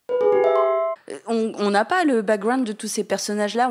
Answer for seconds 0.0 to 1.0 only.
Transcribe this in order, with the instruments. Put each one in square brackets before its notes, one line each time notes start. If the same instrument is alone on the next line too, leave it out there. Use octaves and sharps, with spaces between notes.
[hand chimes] B4
G#4
G4
E5
C6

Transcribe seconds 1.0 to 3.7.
on n'a pas le background de tous ces personnages-là.